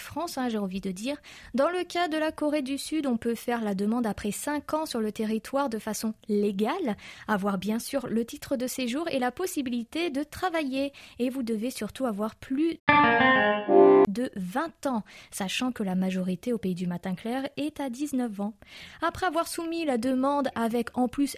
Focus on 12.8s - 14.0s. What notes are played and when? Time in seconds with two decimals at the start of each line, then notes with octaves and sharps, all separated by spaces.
12.89 D4
13.04 A#3
13.20 C4
13.36 G#3
13.67 C3 G3 D4 F4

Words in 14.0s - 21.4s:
de 20 ans, sachant que la majorité au pays du matin clair est à 19 ans. Après avoir soumis la demande avec en plus